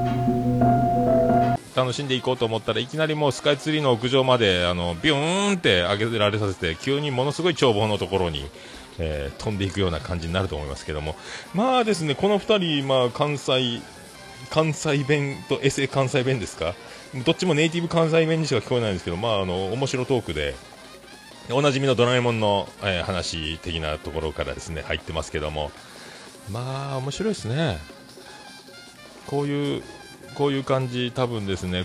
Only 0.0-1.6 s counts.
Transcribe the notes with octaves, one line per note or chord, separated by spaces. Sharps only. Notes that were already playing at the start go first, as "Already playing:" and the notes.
Already playing: B2 F5
B2
B2
B3
B2 F5
B2
B3
E5
B3
B2 F5